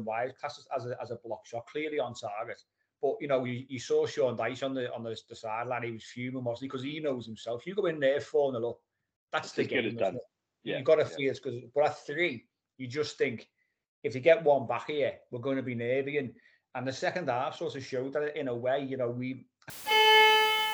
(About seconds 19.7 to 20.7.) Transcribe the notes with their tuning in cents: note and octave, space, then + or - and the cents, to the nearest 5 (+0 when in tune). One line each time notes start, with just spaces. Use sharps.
A4 -25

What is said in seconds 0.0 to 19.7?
why it passed as a, as a block shot, clearly on target. But you know, you, you saw Sean Dyche on the on the, the sideline. He was fuming, wasn't he? Because he knows himself. You go in there four 0 up, that's the game. Done. Yeah, you got to yeah. feel it's because. But at three, you just think if you get one back here, we're going to be nervy. And and the second half sort of showed that in a way. You know, we